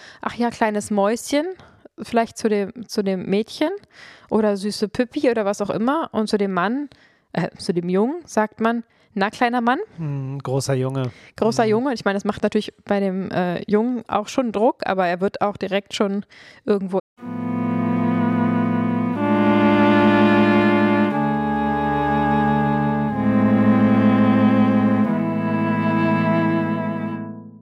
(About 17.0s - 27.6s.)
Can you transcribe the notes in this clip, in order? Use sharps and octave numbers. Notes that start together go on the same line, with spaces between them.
A2 F3 B3
A2 G#3 D4 F4
D2 D3 A3 D4 G#4
A2 G#3 C4
A2 E3 G#3 B3 E4